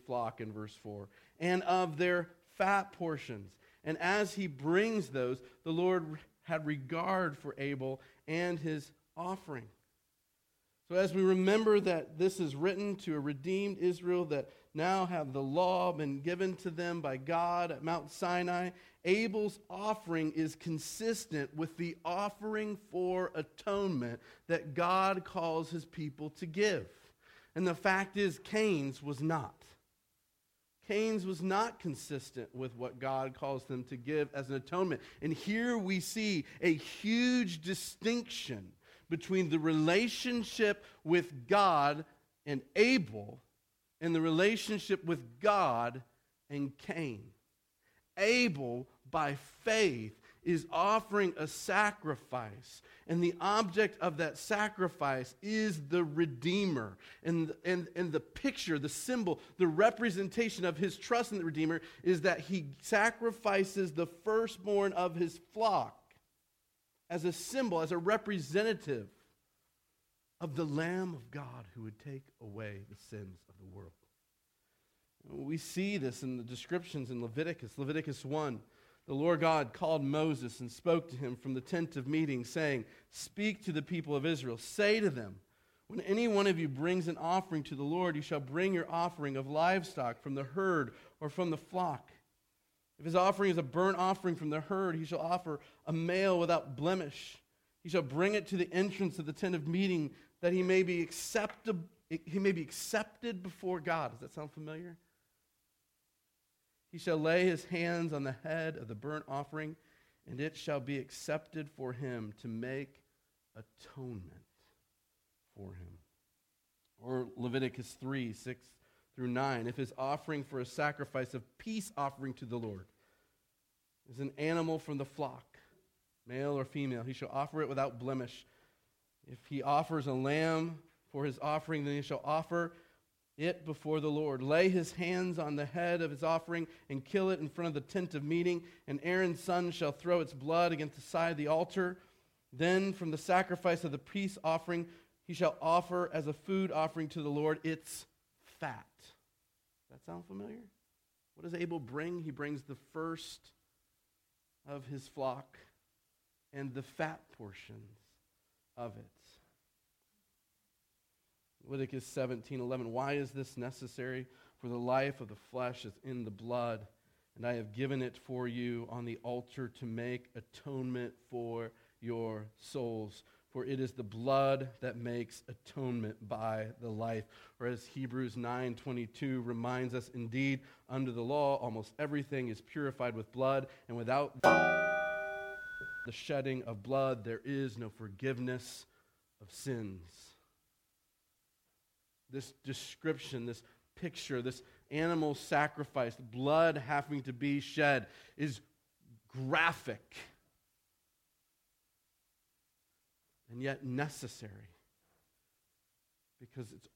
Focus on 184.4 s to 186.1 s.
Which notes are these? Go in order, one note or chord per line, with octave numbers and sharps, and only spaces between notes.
E2 F#3 G4 D#5 F#6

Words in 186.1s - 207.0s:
the shedding of blood, there is no forgiveness of sins this description, this picture, this animal sacrifice, blood having to be shed, is graphic and yet necessary because it's